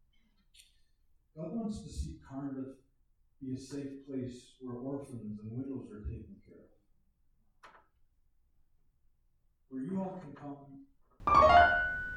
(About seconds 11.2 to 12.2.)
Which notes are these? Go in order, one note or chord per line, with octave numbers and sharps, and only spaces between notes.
D6
C#6
D#5
F5
F#6